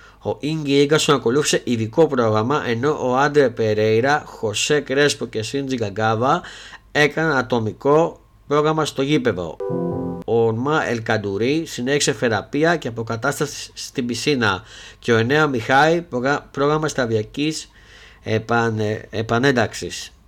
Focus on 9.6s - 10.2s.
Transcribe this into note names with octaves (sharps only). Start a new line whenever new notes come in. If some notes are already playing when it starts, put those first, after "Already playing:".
Already playing: G4 B4
C3 F3
F2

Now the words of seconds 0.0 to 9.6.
Ο Ίγκη Ίγκασον ακολούθησε ειδικό πρόγραμμα ενώ ο Άντρε Περέιρα, Χωσέ Κρέσπο και Σίντζι Γκαγκάβα έκαναν ατομικό πρόγραμμα στο γήπεδο.